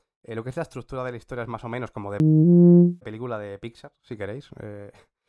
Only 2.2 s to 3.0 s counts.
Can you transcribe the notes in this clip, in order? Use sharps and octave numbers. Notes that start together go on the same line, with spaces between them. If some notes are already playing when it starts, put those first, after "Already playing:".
Already playing: D#3
F3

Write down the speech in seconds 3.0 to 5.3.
película de Pixar, si queréis. Eh,